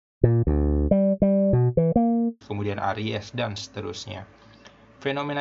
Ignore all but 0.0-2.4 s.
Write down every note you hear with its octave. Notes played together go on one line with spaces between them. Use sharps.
A#2
D2
G3
G3
B2
E3
A#3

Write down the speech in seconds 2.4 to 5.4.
kemudian Aries, dan seterusnya. Fenomena